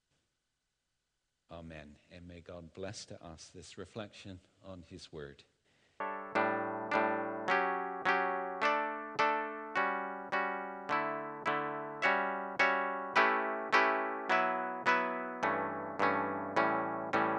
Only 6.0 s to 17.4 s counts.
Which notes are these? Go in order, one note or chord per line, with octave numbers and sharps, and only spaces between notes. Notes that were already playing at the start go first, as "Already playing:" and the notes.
Already playing: G3 D4 A4 C#5 E5
A2 G3 D4
A2 G3 D4
F#3 C#4 G4
F#3 C#4 G4
A3 D4 A4 D5
A3 D4 A4 D5
G3 C#4 F#4
G3 C#4 F#4
D3 A3 E4
D3 A3 E4
G3 C#4 F#4 C#5 E5
G3 C#4 F#4 C#5 E5
A3 C#4 E4 G4 B4
A3 C#4 E4 G4 B4
F#3 B3 E4 B4 E5
F#3 B3 E4 B4 E5
G2 E3 A3 C#4
G2 E3 A3 C#4
A2 E3 G3 C#4
A2 E3 G3 C#4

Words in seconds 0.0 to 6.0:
Amen. And may God bless to us this reflection on His Word